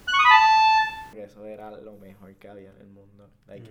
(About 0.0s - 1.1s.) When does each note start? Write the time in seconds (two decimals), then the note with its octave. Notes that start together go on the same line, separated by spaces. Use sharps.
0.08 F#6
0.14 C#6
0.19 D#6
0.25 B5
0.31 A5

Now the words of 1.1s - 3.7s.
que eso era lo mejor que había en el mundo. Like,